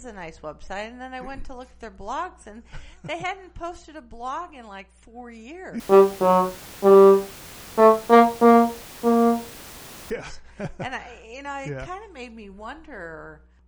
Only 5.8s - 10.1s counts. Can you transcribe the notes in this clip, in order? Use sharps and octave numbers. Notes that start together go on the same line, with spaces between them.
G3
F#3
G3
A3
A#3
A#3
A#3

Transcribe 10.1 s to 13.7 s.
Yeah. and I, you know, it Yeah. kind of made me wonder,